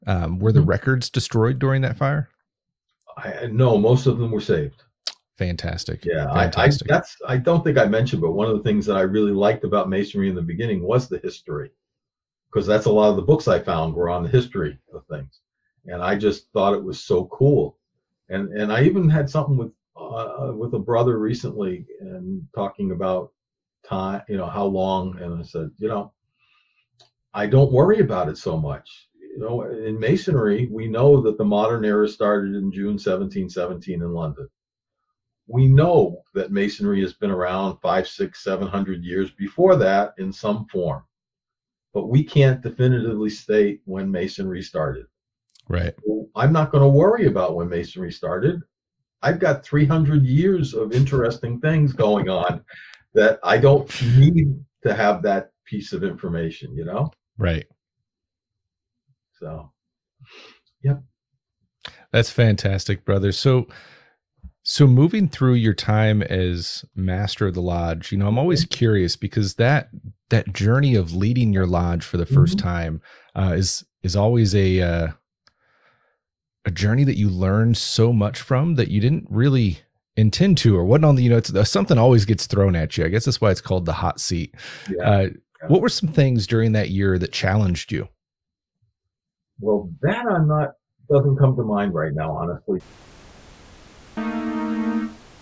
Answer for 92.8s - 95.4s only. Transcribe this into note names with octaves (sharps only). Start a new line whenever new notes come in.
A3 A#3 D#4